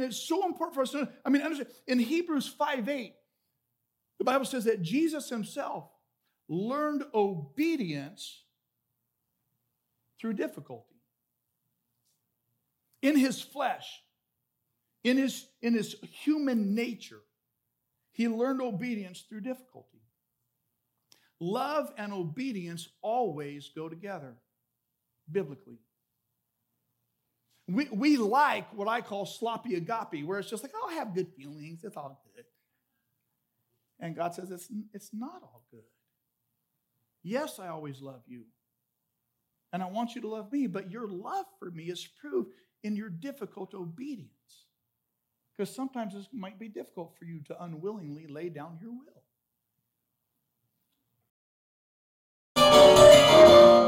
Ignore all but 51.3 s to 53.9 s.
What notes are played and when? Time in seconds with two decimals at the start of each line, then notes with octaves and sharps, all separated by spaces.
52.56 C3 D5 G5 G#5
52.71 D3 F#3 G3 C#4 F#5 G#5
52.96 D4 D#5 E5 A5 B5
53.10 C#4 F5 B5 D6 D#6
53.28 F2 C3 D#3 G#3 A#3
53.46 F3 G3 A#3